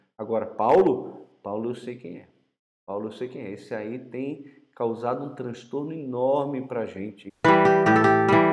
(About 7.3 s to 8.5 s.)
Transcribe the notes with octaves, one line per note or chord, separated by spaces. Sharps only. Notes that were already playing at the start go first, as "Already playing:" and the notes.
E3 G3 B4
G4
A2 G4
A4
G4
E3 G3